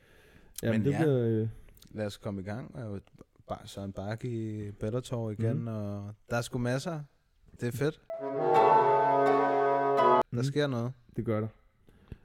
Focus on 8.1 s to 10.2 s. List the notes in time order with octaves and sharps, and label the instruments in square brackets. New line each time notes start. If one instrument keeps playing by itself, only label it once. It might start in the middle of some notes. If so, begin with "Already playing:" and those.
Already playing: [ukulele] E5
[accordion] C#3
C#3
B2 D#3
[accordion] C#3 [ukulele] F#4 A4 E5 A5
[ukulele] F#4 A4 D#5 F#5
[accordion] B2 [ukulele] G#4 B4 E5 B5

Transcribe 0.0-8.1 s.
Jamen, men det ja. bliver... Øh, lad os komme i gang. Søren Bakke i Bellator igen, mm. og der er sgu masser. Det er fedt.